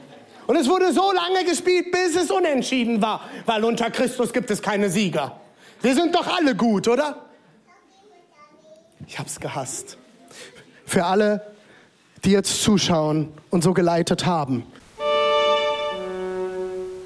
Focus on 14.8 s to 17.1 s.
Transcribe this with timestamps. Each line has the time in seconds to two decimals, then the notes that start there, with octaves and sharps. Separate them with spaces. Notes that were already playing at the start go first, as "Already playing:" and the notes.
15.02 A4 D5
15.95 F#3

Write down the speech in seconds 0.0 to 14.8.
Und es wurde so lange gespielt, bis es unentschieden war, weil unter Christus gibt es keine Sieger. Wir sind doch alle gut, oder? Ich hab's gehasst. Für alle, die jetzt zuschauen und so geleitet haben.